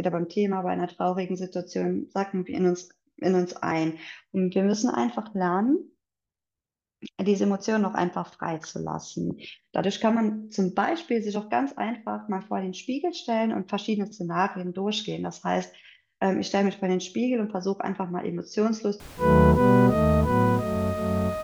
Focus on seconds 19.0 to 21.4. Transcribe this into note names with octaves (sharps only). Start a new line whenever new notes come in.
D#2 D#3 F#3 A3 B4
B2 G3 B3 B4
D#2 D#3 A3 D#5
A2 F#3 B3 B4
F#2 F#3 A3 D#5
F#2 F#3 A3